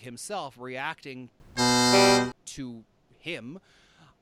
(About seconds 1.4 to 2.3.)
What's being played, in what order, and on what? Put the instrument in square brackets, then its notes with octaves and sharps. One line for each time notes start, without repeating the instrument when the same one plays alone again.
[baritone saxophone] B2 [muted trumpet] C5
[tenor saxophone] G3